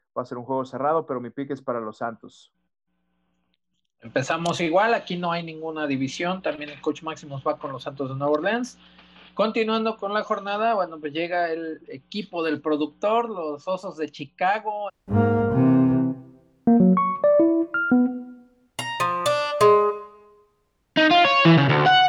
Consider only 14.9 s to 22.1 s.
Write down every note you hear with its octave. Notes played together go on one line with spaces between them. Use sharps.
G#2 A#3
C3 E3
A#3
F#3
C#6
D5
E4
F6
B3
A#5
F3
D4
G#3
D#4
F4
C#5
E3
C#3
D2
F#5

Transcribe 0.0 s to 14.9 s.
Va a ser un juego cerrado, pero mi pique es para los Santos. Empezamos igual, aquí no hay ninguna división. También el coach Máximo va con los Santos de Nueva Orleans. Continuando con la jornada, bueno, pues llega el equipo del productor, los Osos de Chicago